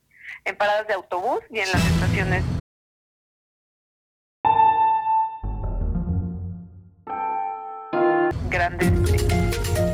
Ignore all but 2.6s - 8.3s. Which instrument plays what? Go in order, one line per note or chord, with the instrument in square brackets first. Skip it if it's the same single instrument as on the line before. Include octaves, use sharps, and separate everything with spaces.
[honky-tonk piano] A5
[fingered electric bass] G1
E1
D#2
F3
F#2
[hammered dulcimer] A4 G5
[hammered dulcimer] D#3 F5 [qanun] F4